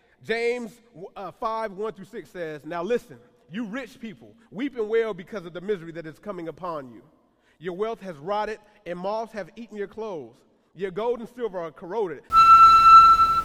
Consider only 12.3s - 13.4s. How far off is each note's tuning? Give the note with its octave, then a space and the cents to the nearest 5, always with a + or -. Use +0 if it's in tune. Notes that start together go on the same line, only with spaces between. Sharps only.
E6 +25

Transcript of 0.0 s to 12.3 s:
James uh, 5 1 through 6 says, Now listen, you rich people, weep and wail because of the misery that is coming upon you. Your wealth has rotted, and moths have eaten your clothes. Your gold and silver are corroded.